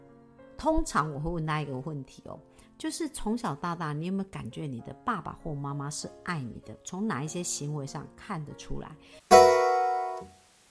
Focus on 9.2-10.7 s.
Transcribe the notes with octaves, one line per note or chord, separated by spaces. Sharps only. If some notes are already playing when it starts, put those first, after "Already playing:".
F#4 A#4 B4 E5